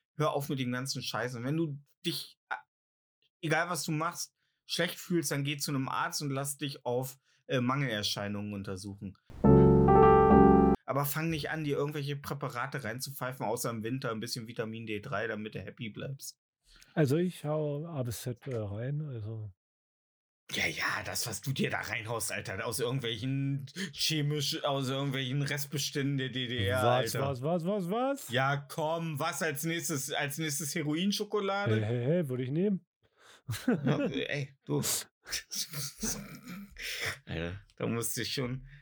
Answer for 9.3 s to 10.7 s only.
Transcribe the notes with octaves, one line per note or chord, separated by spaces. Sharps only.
C#2 C#3 F#3 A4
G4
A4
G4
C#2 C#3 F#3 G4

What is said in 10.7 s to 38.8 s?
Aber fang nicht an, dir irgendwelche Präparate reinzupfeifen, außer im Winter ein bisschen Vitamin D3, damit du happy bleibst. Also ich hau A bis Z äh, rein. Also Ja, ja, das, was du dir da reinhaust, Alter, aus irgendwelchen chemisch, aus irgendwelchen Restbeständen der DDR, was, Alter. was, was, was, was? Ja, komm, was als nächstes, als nächstes Heroinschokolade? Hey, hey, hey, würde ich nehmen. Ja, ey, du. Alter, da musste ich schon.